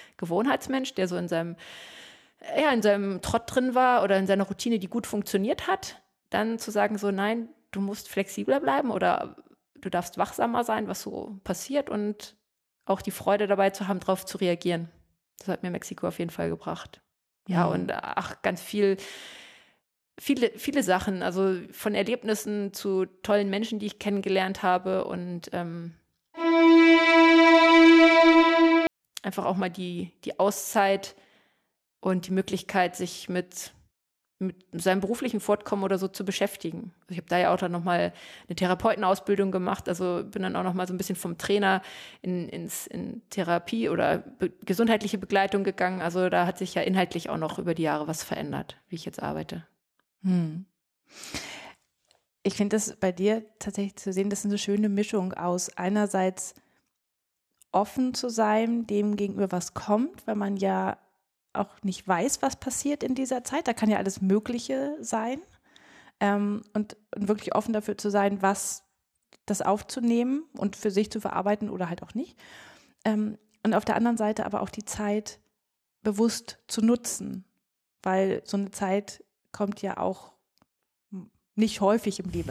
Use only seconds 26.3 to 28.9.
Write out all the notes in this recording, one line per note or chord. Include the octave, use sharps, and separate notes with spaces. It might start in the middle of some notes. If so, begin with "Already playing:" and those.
E4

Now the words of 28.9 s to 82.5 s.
einfach auch mal die, die Auszeit und die Möglichkeit, sich mit mit seinem beruflichen Fortkommen oder so zu beschäftigen. Also ich habe da ja auch dann nochmal eine Therapeutenausbildung gemacht, also bin dann auch nochmal so ein bisschen vom Trainer in, ins, in Therapie oder be gesundheitliche Begleitung gegangen. Also da hat sich ja inhaltlich auch noch über die Jahre was verändert, wie ich jetzt arbeite. Hm. Ich finde das bei dir tatsächlich zu sehen, das ist eine schöne Mischung aus einerseits offen zu sein, dem gegenüber was kommt, weil man ja auch nicht weiß, was passiert in dieser Zeit. Da kann ja alles Mögliche sein. Ähm, und, und wirklich offen dafür zu sein, was das aufzunehmen und für sich zu verarbeiten oder halt auch nicht. Ähm, und auf der anderen Seite aber auch die Zeit bewusst zu nutzen, weil so eine Zeit kommt ja auch nicht häufig im Leben.